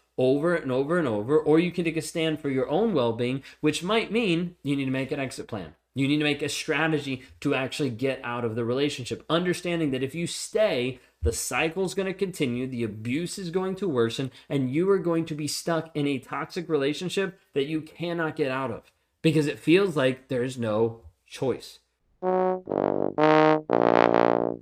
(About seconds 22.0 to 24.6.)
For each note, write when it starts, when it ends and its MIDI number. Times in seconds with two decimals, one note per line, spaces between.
22.23 22.54 54
22.67 23.07 31
23.18 23.54 51
23.70 24.52 34